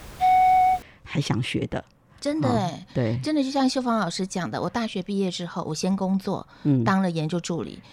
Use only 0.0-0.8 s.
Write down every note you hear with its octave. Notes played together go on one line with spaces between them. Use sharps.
F#5